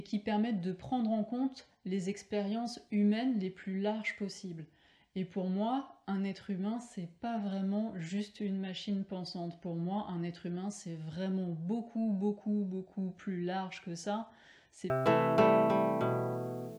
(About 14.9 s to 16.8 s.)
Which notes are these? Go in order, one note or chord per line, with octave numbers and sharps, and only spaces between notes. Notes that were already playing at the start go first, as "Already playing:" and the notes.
Already playing: C3
E3 A3
G3 A3
G3
B2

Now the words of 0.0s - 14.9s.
qui permette de prendre en compte les expériences humaines les plus larges possibles. Et pour moi, un être humain, c'est pas vraiment juste une machine pensante. Pour moi, un être humain, c'est vraiment beaucoup, beaucoup, beaucoup plus large que ça. c'est